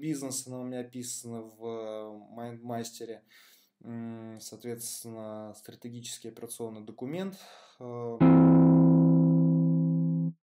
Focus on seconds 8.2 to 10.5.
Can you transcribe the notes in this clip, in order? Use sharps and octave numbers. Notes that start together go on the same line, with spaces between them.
E3 C4